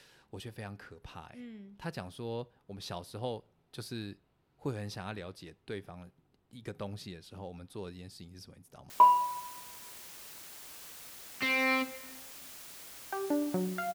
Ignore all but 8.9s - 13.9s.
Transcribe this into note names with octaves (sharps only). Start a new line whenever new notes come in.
B5
C4
G4
D4
F#3
F5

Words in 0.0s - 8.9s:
我觉得非常可怕、欸。嗯他讲说，我们小时候就是会很想要了解对方一个东西的时候，我们做的一件事情是什么，你知道吗？